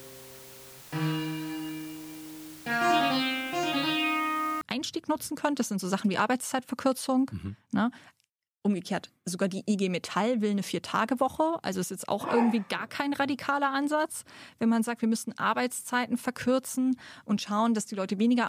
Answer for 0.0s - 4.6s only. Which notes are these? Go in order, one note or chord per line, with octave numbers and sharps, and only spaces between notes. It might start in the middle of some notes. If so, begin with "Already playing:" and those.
Already playing: C3
D#3
A#3
F4
D#4
C#4
C4
F4
D#4
C#4
D#4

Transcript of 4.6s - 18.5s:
Einstieg nutzen könnte. Das sind so Sachen wie Arbeitszeitverkürzung. Mhm. Ne? Umgekehrt, sogar die IG Metall will eine Vier-Tage-Woche. Also ist jetzt auch irgendwie gar kein radikaler Ansatz, wenn man sagt, wir müssen Arbeitszeiten verkürzen und schauen, dass die Leute weniger